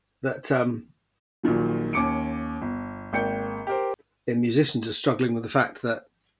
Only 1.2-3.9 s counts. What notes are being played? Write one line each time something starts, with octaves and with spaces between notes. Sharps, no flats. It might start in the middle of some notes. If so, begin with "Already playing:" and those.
A#1 A#2 D#3 F#3
D#2 C#4 D6 C#7 D7
G1
G#1 A#3 G5 G6 C#7
G4 A#4 C5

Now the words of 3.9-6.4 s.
musicians are struggling with the fact that